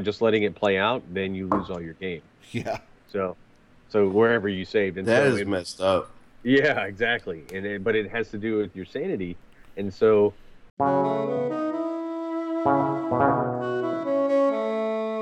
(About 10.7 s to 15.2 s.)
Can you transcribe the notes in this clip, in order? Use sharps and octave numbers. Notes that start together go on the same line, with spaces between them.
C#3 F#3
A3
B3
D#4
E4
C#3
B2
C#3
B2
F#4
E4
C#4
C#4
A3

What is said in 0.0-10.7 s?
just letting it play out, then you lose all your game. Yeah. So, so wherever you saved, and That so is it- messed up. yeah, exactly. And it, but it has to do with your sanity, and so,